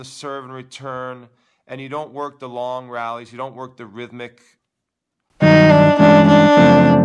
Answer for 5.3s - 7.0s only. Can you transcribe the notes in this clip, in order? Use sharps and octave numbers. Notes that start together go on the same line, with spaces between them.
G2 D#3 F#3 D#4
D4
G2 E3 G#3 C#4 D4
D4
F#2 C#3 F3 A3 C4